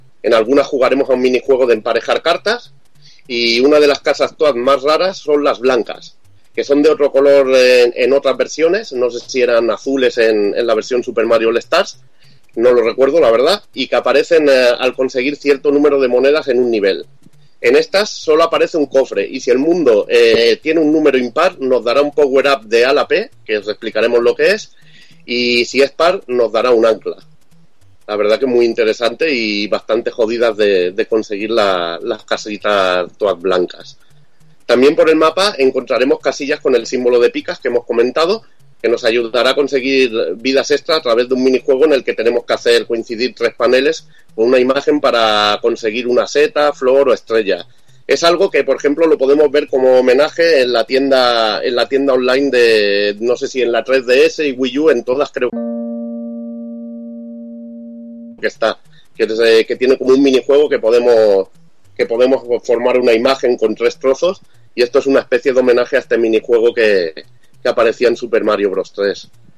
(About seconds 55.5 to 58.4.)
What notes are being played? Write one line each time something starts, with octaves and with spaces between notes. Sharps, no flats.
A#3 D5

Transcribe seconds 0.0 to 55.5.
En algunas jugaremos a un minijuego de emparejar cartas. Y una de las casas todas más raras son las blancas, que son de otro color en, otras versiones. No sé si eran azules en, la versión Super Mario All Stars. No lo recuerdo, la verdad. Y que aparecen eh, al conseguir cierto número de monedas en un nivel. En estas solo aparece un cofre y si el mundo eh, tiene un número impar nos dará un power up de A a la P, que os explicaremos lo que es, y si es par nos dará un ancla. La verdad que muy interesante y bastante jodidas de, conseguir la- las casitas todas blancas. También por el mapa encontraremos casillas con el símbolo de picas que hemos comentado, que nos ayudará a conseguir vidas extra a través de un minijuego en el que tenemos que hacer coincidir tres paneles con una imagen para conseguir una seta, flor o estrella. Es algo que, por ejemplo, lo podemos ver como homenaje en la tienda, en la tienda online de, no sé si en la 3DS y Wii U, en todas creo